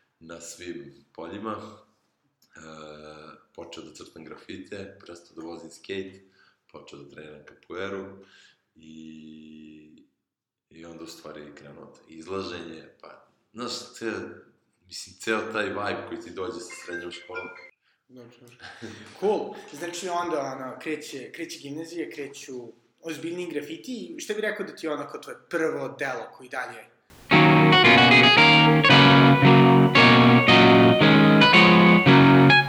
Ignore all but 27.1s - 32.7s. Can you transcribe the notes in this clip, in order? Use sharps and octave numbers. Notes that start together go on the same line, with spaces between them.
D#3 F#3 A#3 C#4
F#4
B2 A#3 C#4 F4
F#4
G#4
G#4
D#3 A#3 C#4 A#4
C#5
C#3 F#3 A#3 C#4 B4
C#3 F#3 A#3
B2 A#3 C#4 C#5
A#2 F#3 C#4 D#5
D#3 G#3 C#4
B4
F3 G#3 B3 C#5
C#3 F#3 A#3 C#4
G#5